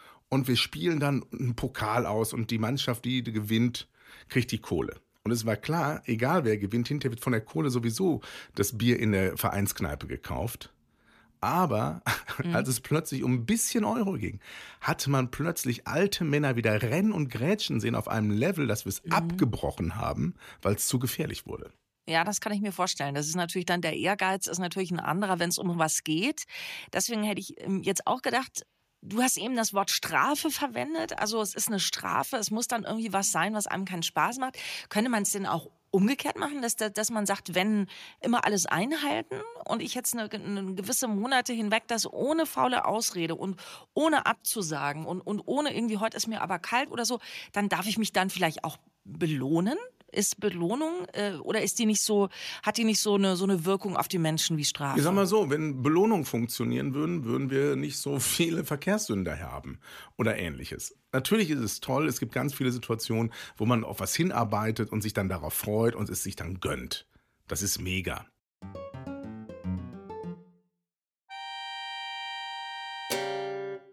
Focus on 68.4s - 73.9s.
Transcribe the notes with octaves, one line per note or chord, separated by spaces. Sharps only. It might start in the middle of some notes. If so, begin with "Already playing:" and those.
G2
C#5
C3
C#4
A2
C5
F#2
B2
G3
A4
F3
G5 A#5
C#3 G3 F5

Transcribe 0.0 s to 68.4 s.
Und wir spielen dann einen Pokal aus. Und die Mannschaft, die gewinnt, kriegt die Kohle. Und es war klar, egal wer gewinnt, hinterher wird von der Kohle sowieso das Bier in der Vereinskneipe gekauft. Aber mhm. als es plötzlich um ein bisschen Euro ging, hatte man plötzlich alte Männer wieder rennen und grätschen sehen auf einem Level, dass wir es mhm. abgebrochen haben, weil es zu gefährlich wurde. Ja, das kann ich mir vorstellen. Das ist natürlich dann der Ehrgeiz ist natürlich ein anderer, wenn es um was geht. Deswegen hätte ich ähm, jetzt auch gedacht, Du hast eben das Wort Strafe verwendet. Also es ist eine Strafe. Es muss dann irgendwie was sein, was einem keinen Spaß macht. Könnte man es denn auch umgekehrt machen, dass, dass man sagt, wenn immer alles einhalten und ich jetzt eine, eine gewisse Monate hinweg das ohne faule Ausrede und ohne abzusagen und, und ohne irgendwie heute ist mir aber kalt oder so, dann darf ich mich dann vielleicht auch belohnen ist Belohnung äh, oder ist die nicht so, hat die nicht so eine, so eine Wirkung auf die Menschen wie Strafe? Ich sag mal so, wenn Belohnungen funktionieren würden, würden wir nicht so viele Verkehrssünder haben oder ähnliches. Natürlich ist es toll, es gibt ganz viele Situationen, wo man auf was hinarbeitet und sich dann darauf freut und es sich dann gönnt. Das ist mega.